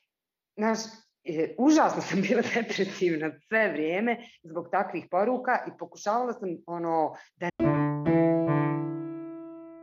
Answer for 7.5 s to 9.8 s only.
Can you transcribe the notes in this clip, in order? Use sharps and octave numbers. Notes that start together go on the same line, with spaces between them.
E4
D3 D4
E3 E4
D3